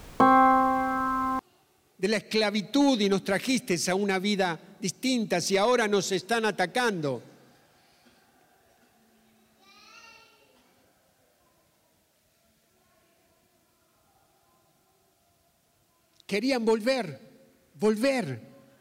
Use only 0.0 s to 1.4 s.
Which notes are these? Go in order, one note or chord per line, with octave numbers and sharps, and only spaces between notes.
C4 C#6